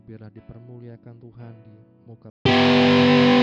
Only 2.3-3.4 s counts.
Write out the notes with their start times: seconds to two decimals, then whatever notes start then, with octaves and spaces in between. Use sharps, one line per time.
2.46 B3 G4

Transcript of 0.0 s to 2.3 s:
biarlah dipermuliakan Tuhan di muka